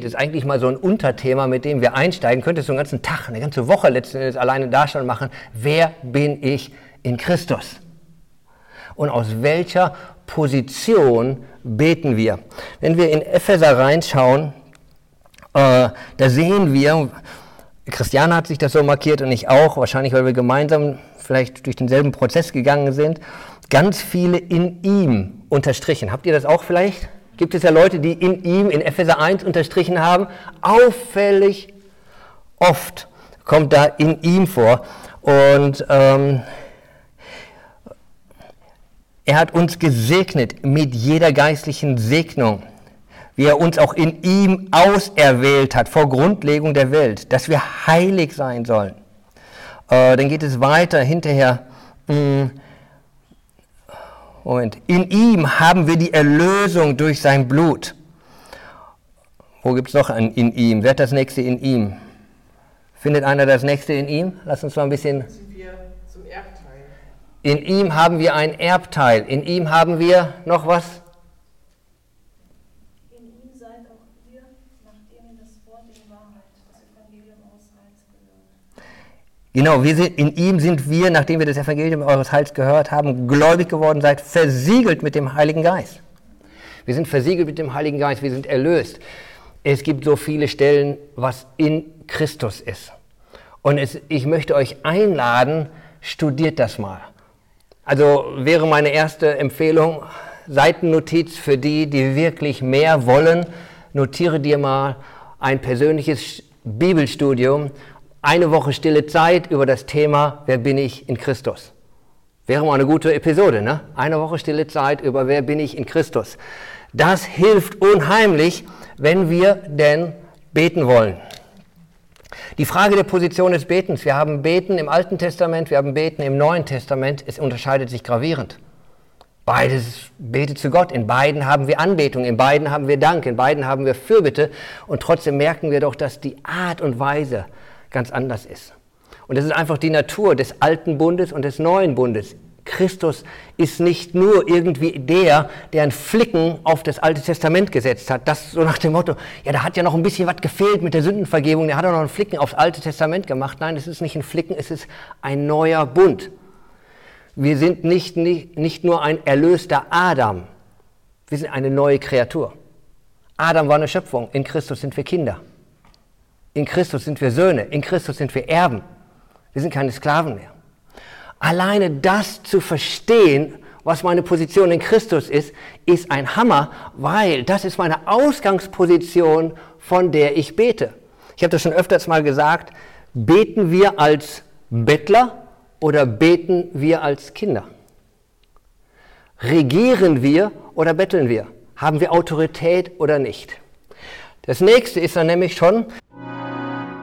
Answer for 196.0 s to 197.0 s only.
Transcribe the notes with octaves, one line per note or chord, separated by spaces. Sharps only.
B2 F3 C#4 D#4 B4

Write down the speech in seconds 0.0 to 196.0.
ist eigentlich mal so ein Unterthema, mit dem wir einsteigen, könntest du einen ganzen Tag, eine ganze Woche letzten Endes alleine da schon machen. Wer bin ich in Christus? Und aus welcher Position beten wir? Wenn wir in Epheser reinschauen, äh, da sehen wir, Christiane hat sich das so markiert und ich auch, wahrscheinlich weil wir gemeinsam vielleicht durch denselben Prozess gegangen sind ganz viele in ihm unterstrichen. Habt ihr das auch vielleicht? Gibt es ja Leute, die in ihm, in Epheser 1 unterstrichen haben. Auffällig oft kommt da in ihm vor. Und ähm, er hat uns gesegnet mit jeder geistlichen Segnung, wie er uns auch in ihm auserwählt hat vor Grundlegung der Welt, dass wir heilig sein sollen. Äh, dann geht es weiter hinterher. Mh, hm, und in ihm haben wir die Erlösung durch sein Blut. Wo gibt es noch ein in ihm? Wer hat das nächste in ihm? Findet einer das nächste in ihm? Lass uns mal ein bisschen. In ihm haben wir ein Erbteil. In ihm haben wir noch was? Genau, wir sind, in ihm sind wir, nachdem wir das Evangelium eures Heils gehört haben, gläubig geworden seid, versiegelt mit dem Heiligen Geist. Wir sind versiegelt mit dem Heiligen Geist, wir sind erlöst. Es gibt so viele Stellen, was in Christus ist. Und es, ich möchte euch einladen, studiert das mal. Also wäre meine erste Empfehlung, Seitennotiz für die, die wirklich mehr wollen, notiere dir mal ein persönliches Bibelstudium eine Woche stille Zeit über das Thema, wer bin ich in Christus. Wäre mal eine gute Episode, ne? Eine Woche stille Zeit über wer bin ich in Christus. Das hilft unheimlich, wenn wir denn beten wollen. Die Frage der Position des Betens. Wir haben Beten im Alten Testament, wir haben Beten im Neuen Testament. Es unterscheidet sich gravierend. Beides betet zu Gott. In beiden haben wir Anbetung, in beiden haben wir Dank, in beiden haben wir Fürbitte. Und trotzdem merken wir doch, dass die Art und Weise, ganz anders ist. Und das ist einfach die Natur des alten Bundes und des neuen Bundes. Christus ist nicht nur irgendwie der, der einen Flicken auf das Alte Testament gesetzt hat. Das so nach dem Motto, ja, da hat ja noch ein bisschen was gefehlt mit der Sündenvergebung, der hat auch noch einen Flicken aufs Alte Testament gemacht. Nein, es ist nicht ein Flicken, es ist ein neuer Bund. Wir sind nicht, nicht, nicht nur ein erlöster Adam, wir sind eine neue Kreatur. Adam war eine Schöpfung, in Christus sind wir Kinder. In Christus sind wir Söhne, in Christus sind wir Erben. Wir sind keine Sklaven mehr. Alleine das zu verstehen, was meine Position in Christus ist, ist ein Hammer, weil das ist meine Ausgangsposition, von der ich bete. Ich habe das schon öfters mal gesagt, beten wir als Bettler oder beten wir als Kinder? Regieren wir oder betteln wir? Haben wir Autorität oder nicht? Das nächste ist dann nämlich schon,